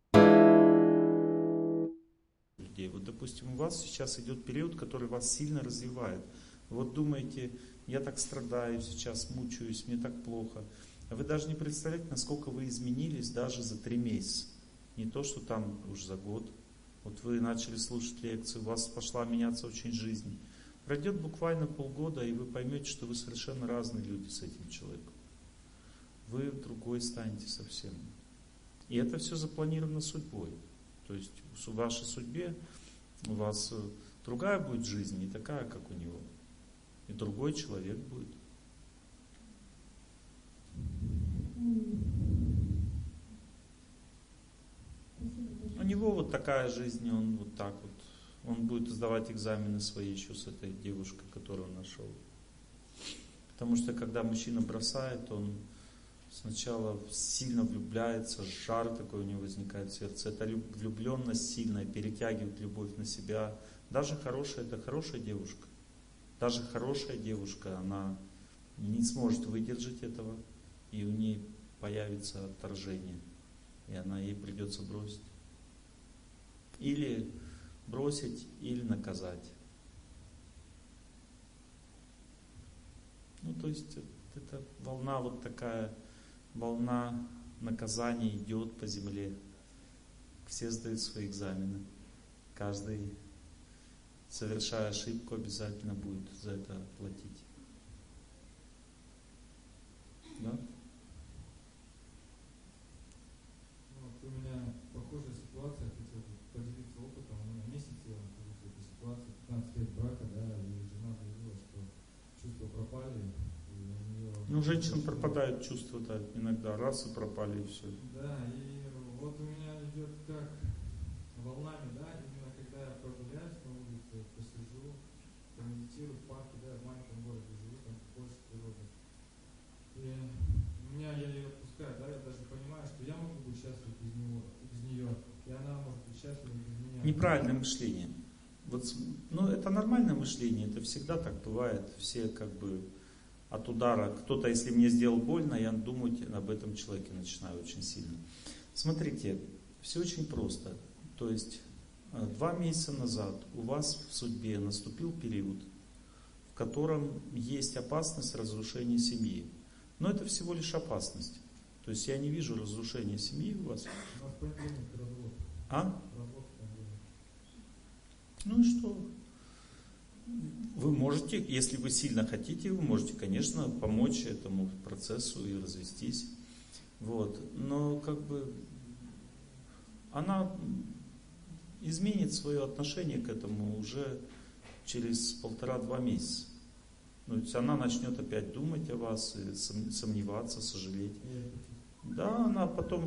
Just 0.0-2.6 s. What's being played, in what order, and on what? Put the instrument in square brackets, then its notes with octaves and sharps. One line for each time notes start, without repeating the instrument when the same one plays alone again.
[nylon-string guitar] E3 G#3 D4 E4 F4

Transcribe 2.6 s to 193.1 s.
людей. Вот, допустим, у вас сейчас идет период, который вас сильно развивает. Вот думаете, я так страдаю сейчас, мучаюсь, мне так плохо. А вы даже не представляете, насколько вы изменились даже за три месяца. Не то, что там уж за год. Вот вы начали слушать лекции, у вас пошла меняться очень жизнь. Пройдет буквально полгода, и вы поймете, что вы совершенно разные люди с этим человеком вы другой станете совсем. И это все запланировано судьбой. То есть в вашей судьбе у вас э, другая будет жизнь, не такая, как у него. И другой человек будет. Него вот такая жизнь, он вот так вот, он будет сдавать экзамены свои еще с этой девушкой, которую он нашел. Потому что когда мужчина бросает, он сначала сильно влюбляется, жар такой у него возникает в сердце. Эта влюбленность сильная, перетягивает любовь на себя. Даже хорошая, это хорошая девушка. Даже хорошая девушка, она не сможет выдержать этого, и у нее появится отторжение, и она ей придется бросить. Или бросить, или наказать. Ну, то есть это волна вот такая, волна наказания идет по земле. Все сдают свои экзамены. Каждый, совершая ошибку, обязательно будет за это платить. Да? Ну, вот у меня похожая ситуация, хотел поделиться опытом. У меня месяц я нахожусь в этой ситуации, 15 лет брака, да, и жена заявила, что чувства пропали. И у нее ну, женщин пропадают чувства-то иногда, раз и пропали, и все. Да, и вот у меня идет как волнами, да, именно когда я прогуляюсь на улице, посижу, помедитирую в парке, да, в маленьком городе живу, там больше природы. И меня я ее отпускаю, да, я даже понимаю, что я могу быть счастлив без него, без нее, и она может быть счастлива без меня. Неправильное мышление. Вот, ну, это нормальное мышление, это всегда так бывает. Все как бы от удара, кто-то, если мне сделал больно, я думать об этом человеке начинаю очень сильно. Смотрите, все очень просто. То есть э, два месяца назад у вас в судьбе наступил период, в котором есть опасность разрушения семьи. Но это всего лишь опасность. То есть я не вижу разрушения семьи у вас. А? Ну и что? Вы можете, если вы сильно хотите, вы можете, конечно, помочь этому процессу и развестись. Вот. Но как бы она изменит свое отношение к этому уже через полтора-два месяца. Ну, то есть она начнет опять думать о вас, и сомневаться, сожалеть. Да, она потом